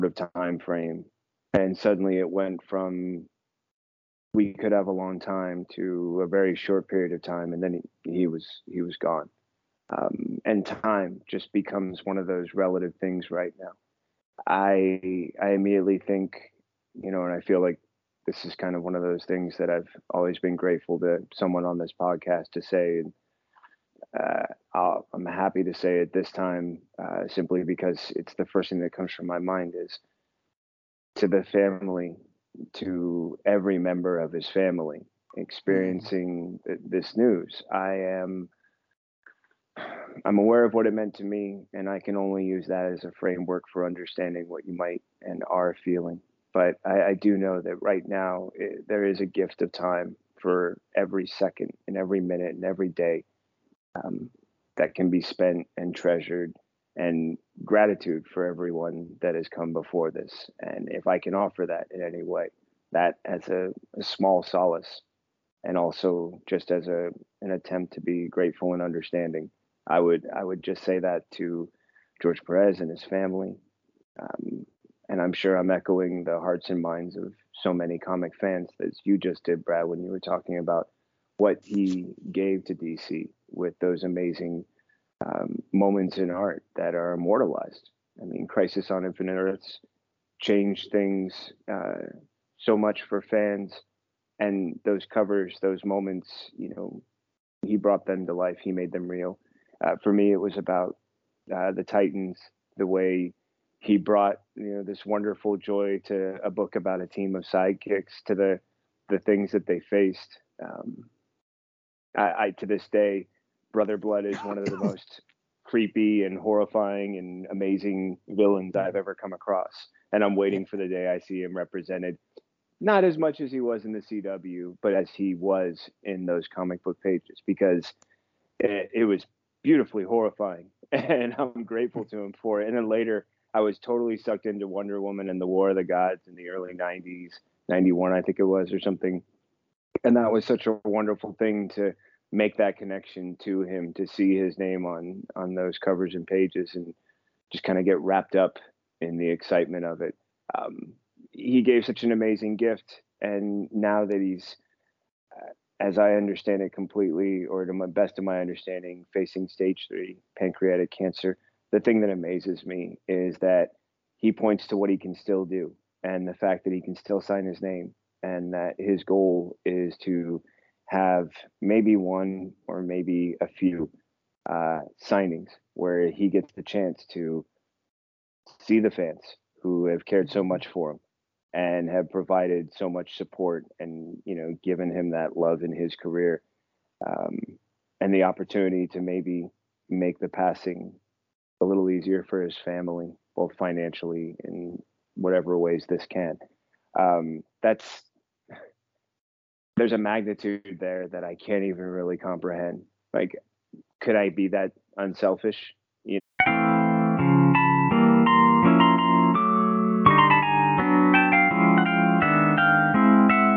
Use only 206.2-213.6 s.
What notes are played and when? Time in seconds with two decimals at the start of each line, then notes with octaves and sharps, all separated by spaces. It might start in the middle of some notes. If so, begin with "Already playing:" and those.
206.40 F#5
206.46 E3 A3 C4 E4 F5 G5
207.19 C#3 F3
207.55 A5 B5
207.91 E3 G3 A#3
208.26 A#5 C6
208.63 F3 A#3 C#4 E4
208.80 A#5 C6
208.98 A#5 C6
209.34 F#3 A3 D6
210.06 D3 G3 D#4 C#6
210.18 A#5 C6
210.30 A5 B5
210.42 G#5 A#5
210.78 F#3 B3 D4
211.14 G5 A5
211.32 F5 G5
211.51 F3 G#3 C#4 E4
211.78 F#5
211.86 F5 G5
212.22 D#3 G#3 B3 D4 E5 F#5
212.58 F5 G5
212.94 G#3 C4 E4
213.30 E5 F#5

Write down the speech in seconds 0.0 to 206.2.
of time frame. And suddenly, it went from we could have a long time to a very short period of time, and then he, he was he was gone. Um, and time just becomes one of those relative things right now. I I immediately think, you know, and I feel like this is kind of one of those things that I've always been grateful to someone on this podcast to say. And uh, i am happy to say it this time uh, simply because it's the first thing that comes from my mind is to the family, to every member of his family experiencing this news. I am. I'm aware of what it meant to me, and I can only use that as a framework for understanding what you might and are feeling. But I, I do know that right now it, there is a gift of time for every second and every minute and every day um, that can be spent and treasured and gratitude for everyone that has come before this. And if I can offer that in any way, that as a, a small solace, and also just as a an attempt to be grateful and understanding, I would I would just say that to George Perez and his family. Um, and I'm sure I'm echoing the hearts and minds of so many comic fans as you just did, Brad, when you were talking about what he gave to DC with those amazing um, moments in art that are immortalized. I mean, Crisis on Infinite Earths changed things uh, so much for fans, and those covers, those moments, you know, he brought them to life. He made them real. Uh, for me, it was about uh, the Titans, the way he brought you know this wonderful joy to a book about a team of sidekicks to the the things that they faced. Um, I, I to this day Brother Blood is one of the most creepy and horrifying and amazing villains I've ever come across. And I'm waiting for the day I see him represented, not as much as he was in the CW, but as he was in those comic book pages, because it, it was beautifully horrifying. And I'm grateful to him for it. And then later, I was totally sucked into Wonder Woman and the War of the Gods in the early 90s, 91, I think it was, or something. And that was such a wonderful thing to make that connection to him to see his name on on those covers and pages and just kind of get wrapped up in the excitement of it. Um, he gave such an amazing gift, and now that he's, uh, as I understand it completely, or to my best of my understanding, facing stage three pancreatic cancer, the thing that amazes me is that he points to what he can still do, and the fact that he can still sign his name, and that his goal is to have maybe one or maybe a few uh, signings where he gets the chance to see the fans who have cared so much for him and have provided so much support and you know given him that love in his career um, and the opportunity to maybe make the passing a little easier for his family both financially in whatever ways this can. Um, that's there's a magnitude there that I can't even really comprehend. Like, could I be that unselfish? You